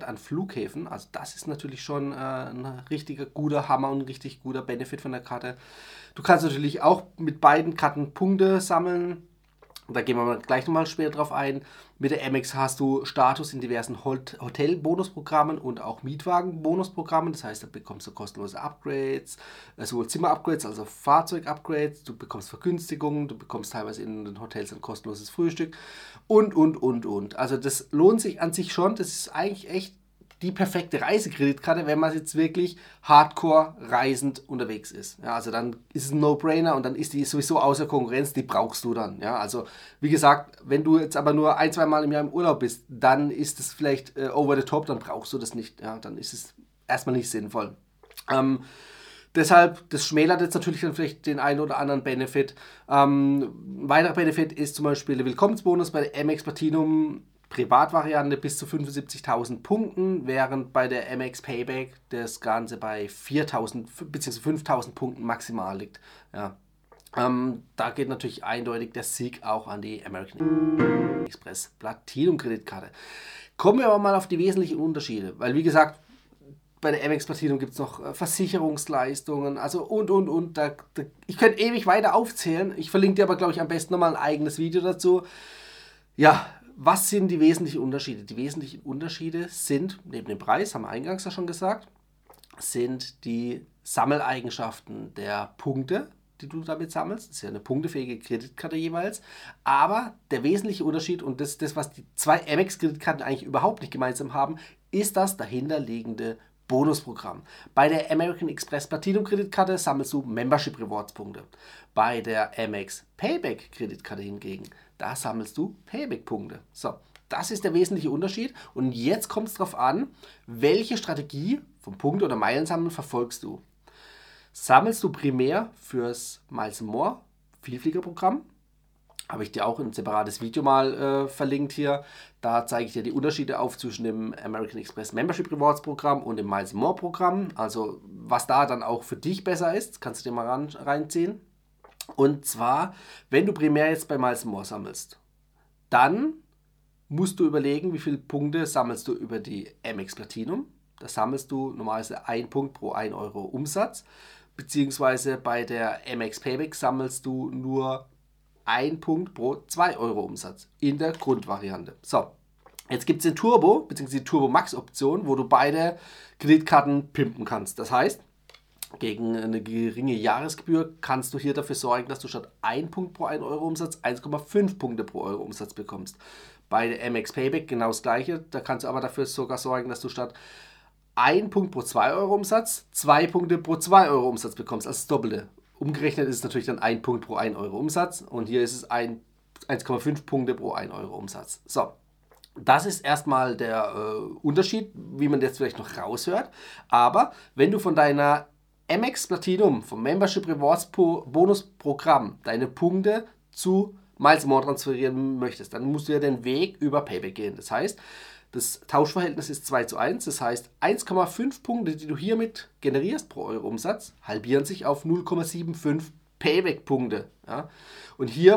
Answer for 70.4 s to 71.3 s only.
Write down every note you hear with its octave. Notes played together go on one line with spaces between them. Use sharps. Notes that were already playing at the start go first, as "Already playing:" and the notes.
Already playing: D#3 E3
C3 F3 A#3